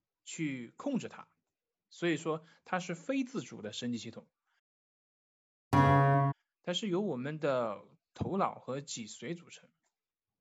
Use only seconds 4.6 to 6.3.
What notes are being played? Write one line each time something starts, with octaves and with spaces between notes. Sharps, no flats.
C#3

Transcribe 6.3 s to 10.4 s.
它是由我们的头脑和脊髓组成。